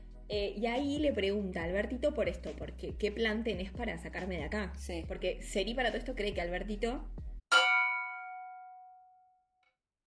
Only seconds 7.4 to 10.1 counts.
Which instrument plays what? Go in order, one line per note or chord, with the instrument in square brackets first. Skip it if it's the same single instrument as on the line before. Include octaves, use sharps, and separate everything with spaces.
[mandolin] F#5 B5 D6 F6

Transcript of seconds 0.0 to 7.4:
Eh, y ahí le pregunta a Albertito por esto, porque ¿qué plan tenés para sacarme de acá? Sí. Porque Seri para todo esto cree que Albertito